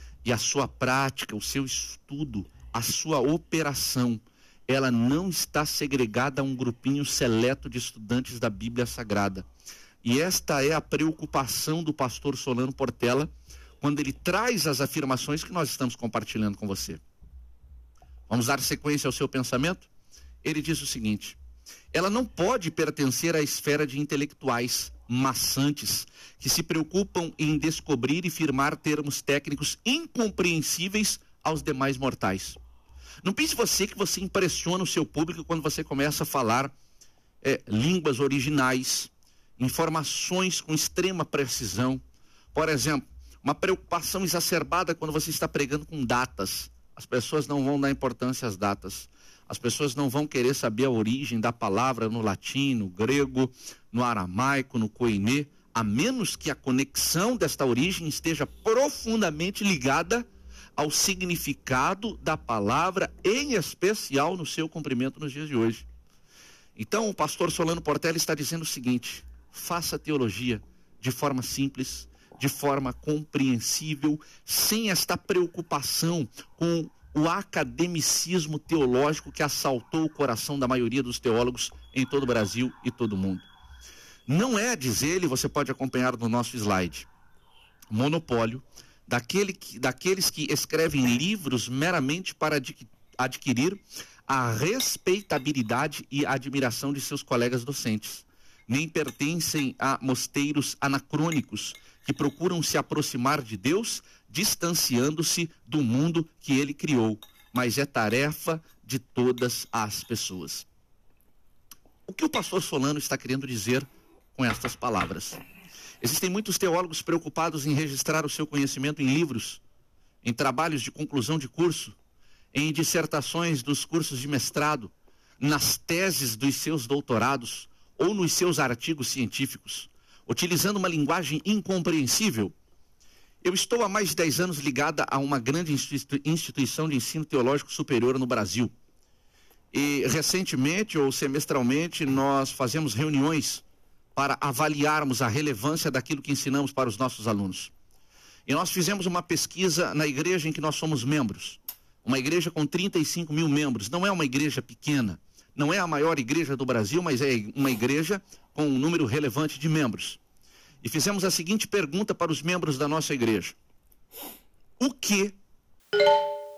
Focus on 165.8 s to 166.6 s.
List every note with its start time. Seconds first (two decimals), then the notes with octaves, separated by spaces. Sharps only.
165.93 G#4
166.00 D5
166.06 A5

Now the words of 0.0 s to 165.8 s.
E a sua prática, o seu estudo, a sua operação, ela não está segregada a um grupinho seleto de estudantes da Bíblia Sagrada. E esta é a preocupação do pastor Solano Portela quando ele traz as afirmações que nós estamos compartilhando com você. Vamos dar sequência ao seu pensamento? Ele diz o seguinte: ela não pode pertencer à esfera de intelectuais maçantes que se preocupam em descobrir e firmar termos técnicos incompreensíveis aos demais mortais. Não pense você que você impressiona o seu público quando você começa a falar é, línguas originais, informações com extrema precisão. Por exemplo, uma preocupação exacerbada quando você está pregando com datas. As pessoas não vão dar importância às datas. As pessoas não vão querer saber a origem da palavra no latim, no grego, no aramaico, no koiné, a menos que a conexão desta origem esteja profundamente ligada ao significado da palavra, em especial no seu cumprimento nos dias de hoje. Então, o pastor Solano Portela está dizendo o seguinte: faça teologia de forma simples, de forma compreensível, sem esta preocupação com o academicismo teológico que assaltou o coração da maioria dos teólogos em todo o Brasil e todo o mundo. Não é, diz ele, você pode acompanhar no nosso slide, monopólio daquele que, daqueles que escrevem livros meramente para adquirir a respeitabilidade e admiração de seus colegas docentes. Nem pertencem a mosteiros anacrônicos que procuram se aproximar de Deus, distanciando-se do mundo que ele criou, mas é tarefa de todas as pessoas. O que o pastor Solano está querendo dizer com estas palavras? Existem muitos teólogos preocupados em registrar o seu conhecimento em livros, em trabalhos de conclusão de curso, em dissertações dos cursos de mestrado, nas teses dos seus doutorados ou nos seus artigos científicos utilizando uma linguagem incompreensível. Eu estou há mais de 10 anos ligada a uma grande instituição de ensino teológico superior no Brasil. E recentemente ou semestralmente nós fazemos reuniões para avaliarmos a relevância daquilo que ensinamos para os nossos alunos. E nós fizemos uma pesquisa na igreja em que nós somos membros. Uma igreja com 35 mil membros. Não é uma igreja pequena. Não é a maior igreja do Brasil, mas é uma igreja com um número relevante de membros. E fizemos a seguinte pergunta para os membros da nossa igreja: O que